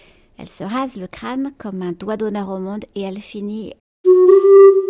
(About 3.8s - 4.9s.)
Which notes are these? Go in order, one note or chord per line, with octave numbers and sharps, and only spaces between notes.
F#4
G4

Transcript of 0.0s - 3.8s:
Elle se rase le crâne comme un doigt d'honneur au monde et elle finit